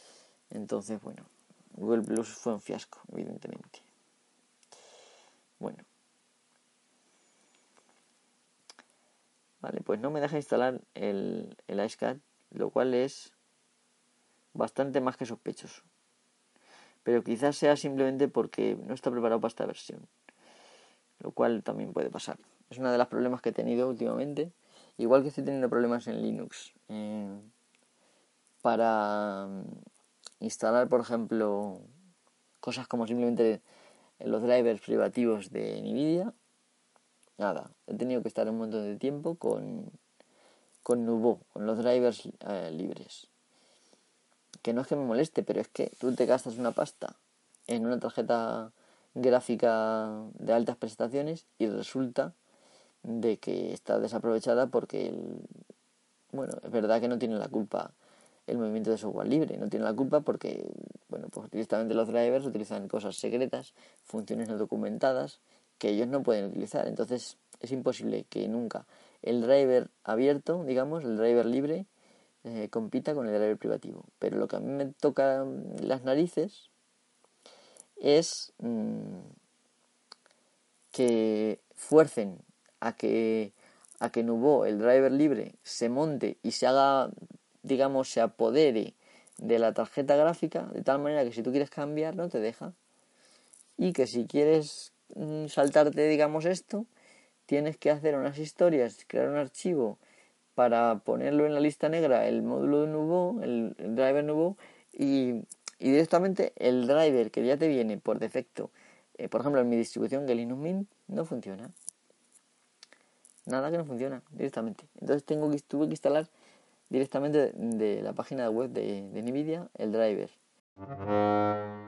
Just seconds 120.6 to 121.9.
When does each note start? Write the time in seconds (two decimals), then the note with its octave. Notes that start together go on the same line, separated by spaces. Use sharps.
120.79 G2
120.87 C#3
120.95 G2
121.03 G#2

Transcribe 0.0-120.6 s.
Entonces, bueno, Google Plus fue un fiasco, evidentemente. Bueno. Vale, pues no me deja instalar el, el iSCAT, lo cual es bastante más que sospechoso pero quizás sea simplemente porque no está preparado para esta versión, lo cual también puede pasar. Es uno de los problemas que he tenido últimamente, igual que estoy teniendo problemas en Linux. Eh, para mm, instalar, por ejemplo, cosas como simplemente los drivers privativos de NVIDIA, nada, he tenido que estar un montón de tiempo con, con Nuvo, con los drivers eh, libres que no es que me moleste, pero es que tú te gastas una pasta en una tarjeta gráfica de altas prestaciones y resulta de que está desaprovechada porque, bueno, es verdad que no tiene la culpa el movimiento de software libre, no tiene la culpa porque, bueno, pues directamente los drivers utilizan cosas secretas, funciones no documentadas que ellos no pueden utilizar. Entonces es imposible que nunca el driver abierto, digamos, el driver libre, eh, compita con el driver privativo. Pero lo que a mí me toca las narices es mm, que fuercen a que a que Nubo, el driver libre, se monte y se haga, digamos, se apodere de la tarjeta gráfica, de tal manera que si tú quieres cambiar no te deja. Y que si quieres mm, saltarte, digamos, esto, tienes que hacer unas historias, crear un archivo para ponerlo en la lista negra, el módulo Nubo, el, driver Nubo, y, directamente el driver que ya te viene por defecto, eh, por ejemplo en mi distribución Linux Mint, no funciona nada que no funciona directamente. Entonces tengo que, tuve que instalar directamente de la página web de, de NVIDIA el driver